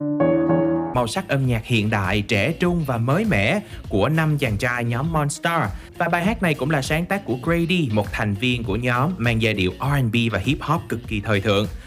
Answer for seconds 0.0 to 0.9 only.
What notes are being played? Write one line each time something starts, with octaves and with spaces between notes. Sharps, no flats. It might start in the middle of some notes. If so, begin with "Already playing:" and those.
Already playing: D3
E2 C#5
E2 C#5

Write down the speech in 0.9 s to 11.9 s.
màu sắc âm nhạc hiện đại, trẻ trung và mới mẻ của năm chàng trai nhóm Monster. Và bài hát này cũng là sáng tác của Grady, một thành viên của nhóm mang giai điệu R&B và hip hop cực kỳ thời thượng.